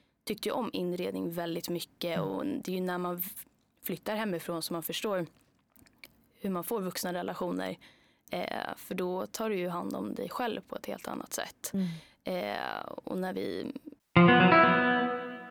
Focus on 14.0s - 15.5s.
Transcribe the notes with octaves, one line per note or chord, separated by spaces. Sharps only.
F3
B3
F#3
E4
B3